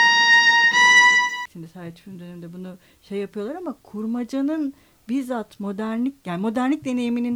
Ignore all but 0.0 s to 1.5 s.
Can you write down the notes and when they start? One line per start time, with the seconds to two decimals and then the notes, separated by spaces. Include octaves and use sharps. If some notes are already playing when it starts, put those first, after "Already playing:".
Already playing: A#5
0.73 B5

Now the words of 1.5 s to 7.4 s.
içinde Servet Fünun döneminde bunu şey yapıyorlar ama kurmacanın bizzat modernlik yani modernlik deneyiminin